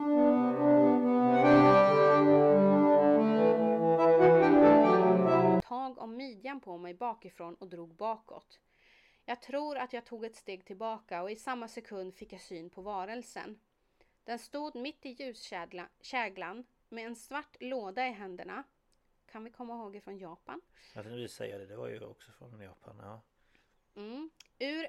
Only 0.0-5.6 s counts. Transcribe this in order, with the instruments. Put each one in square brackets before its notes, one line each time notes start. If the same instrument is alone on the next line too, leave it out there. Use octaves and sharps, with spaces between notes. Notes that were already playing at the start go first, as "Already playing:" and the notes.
Already playing: [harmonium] D4
B3
C3
D4
B3
B3
C3
F#5
D4 G4 G5
G3
D3
D4
D3
G3
D4
D3
A3
E3
E3
E3
E3 E4 E5
E3 F#4 F#5
D4 G4 G5
A3 A4 A5
F#3 G4 G5
C3
F#3 E4 E5